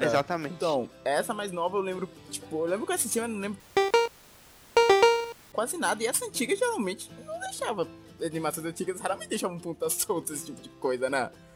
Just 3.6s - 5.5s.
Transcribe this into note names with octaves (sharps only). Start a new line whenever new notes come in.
G4
A#4
A#4
G4
A#4